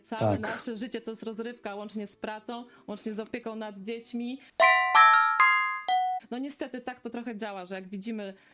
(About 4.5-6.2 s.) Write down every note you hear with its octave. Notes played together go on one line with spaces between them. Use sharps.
E5 F#5 C6 B6 D7
A5 D6 E6 G#6 A#6
F6
C6 D#6 G#6 C7
F#5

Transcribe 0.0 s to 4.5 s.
całe Tak. nasze życie to jest rozrywka, łącznie z pracą, łącznie z opieką nad dziećmi.